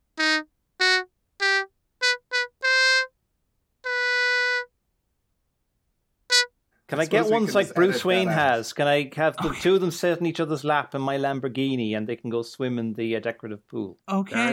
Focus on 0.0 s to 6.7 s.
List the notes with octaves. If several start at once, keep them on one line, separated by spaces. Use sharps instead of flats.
D#4
F#4
G4
B4
B4
C5
B4
B4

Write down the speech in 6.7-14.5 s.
Can I, suppose get ones like Bruce Wayne has? Can I have the two of them sit in each other's lap in my Lamborghini and they can go swim in the uh, decorative pool? Okay.